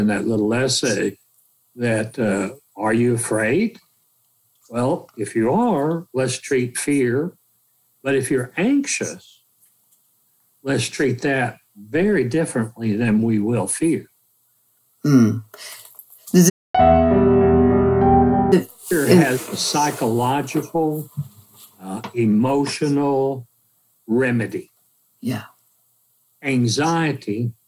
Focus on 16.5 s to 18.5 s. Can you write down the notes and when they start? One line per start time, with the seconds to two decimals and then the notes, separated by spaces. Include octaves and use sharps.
16.74 F#5
16.79 E2 E5
17.10 B2 G3
17.41 E2
17.70 B2 G3
18.01 E2 G5
18.22 G5
18.32 B2 G3